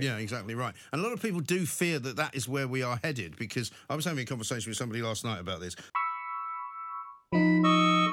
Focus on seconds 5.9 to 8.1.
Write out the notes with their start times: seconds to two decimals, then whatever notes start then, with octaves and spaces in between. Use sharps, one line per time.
5.95 B5 C#6 E6
7.33 F3 D#4 B5
7.64 D#5 C#6 E6